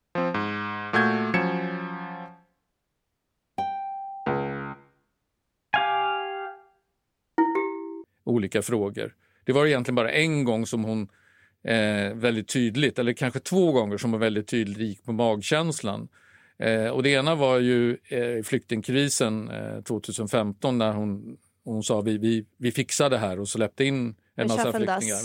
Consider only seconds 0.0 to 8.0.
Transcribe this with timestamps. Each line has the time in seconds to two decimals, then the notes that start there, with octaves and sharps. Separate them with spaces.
0.15 F3 C4
0.34 G#2
0.93 A#2 A3 F#4 G6 G#6
1.34 F3 F#3 C#4 G#6 C#7 E7
3.58 G5
4.26 C#2
5.74 G4 F5 G#5
7.38 E4
7.55 G4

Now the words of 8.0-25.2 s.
olika frågor. Det var egentligen bara en gång som hon eh, väldigt tydligt, eller kanske två gånger som hon väldigt tydligt gick på magkänslan. Eh, och det ena var ju eh, flyktingkrisen eh, 2015 när hon, hon sa vi, vi, vi fixar det här och släppte in en massa flyktingar.